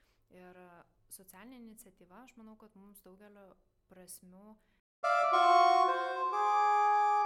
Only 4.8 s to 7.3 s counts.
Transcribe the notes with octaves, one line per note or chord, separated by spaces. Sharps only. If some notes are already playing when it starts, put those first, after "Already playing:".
D5 E5 F5 D6
F4 F#4 C#6
C5
G#4 D6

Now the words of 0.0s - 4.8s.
Ir socialinė iniciatyva, aš manau, kad mums daugeliu prasmių